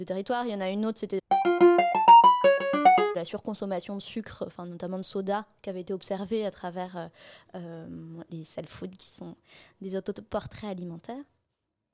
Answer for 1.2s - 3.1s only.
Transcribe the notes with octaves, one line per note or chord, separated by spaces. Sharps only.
G5
F4
F4
F5
A5
A#5
B5
C#5
C#5
D4
F#5
G#4